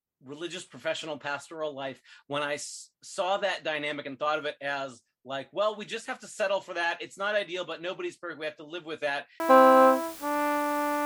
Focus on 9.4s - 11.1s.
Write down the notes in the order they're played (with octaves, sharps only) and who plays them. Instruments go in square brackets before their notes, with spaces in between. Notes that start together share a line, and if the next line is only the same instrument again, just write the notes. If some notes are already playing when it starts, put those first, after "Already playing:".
Already playing: [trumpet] E4
[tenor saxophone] C4
[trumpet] D4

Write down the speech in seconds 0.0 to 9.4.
religious professional pastoral life when I s- saw that dynamic and thought of it as like, well, we just have to settle for that. It's not ideal, but nobody's perfect. We have to live with that.